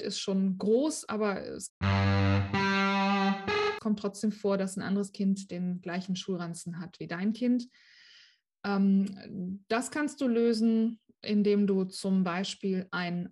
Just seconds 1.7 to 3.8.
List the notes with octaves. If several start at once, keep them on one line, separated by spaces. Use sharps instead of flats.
G2
G3
G#4 A4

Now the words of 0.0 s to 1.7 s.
ist schon groß, aber es